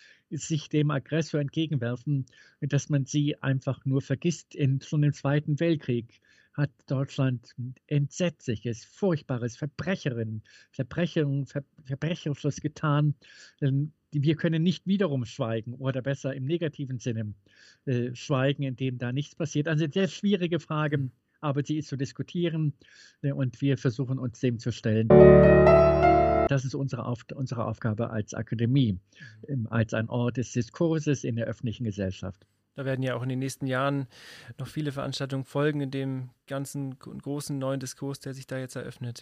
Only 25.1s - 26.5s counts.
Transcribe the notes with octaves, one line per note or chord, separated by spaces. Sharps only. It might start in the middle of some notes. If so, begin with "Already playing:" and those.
Already playing: D2 D3 F#3 D5
D#5
D#5
E5
F5